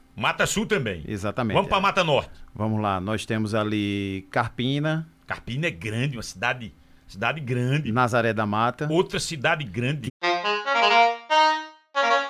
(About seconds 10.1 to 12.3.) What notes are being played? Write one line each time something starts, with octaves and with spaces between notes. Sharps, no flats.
F3
G#3
C#4
A#3
G#3
A#3
D#4
C#4
A#3
C#4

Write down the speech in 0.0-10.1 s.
Mata Sul também. Exatamente. Vamos para Mata Norte. Vamos lá. Nós temos ali Carpina. Carpina é grande, uma cidade, cidade grande. Nazaré da Mata. Outra cidade grande.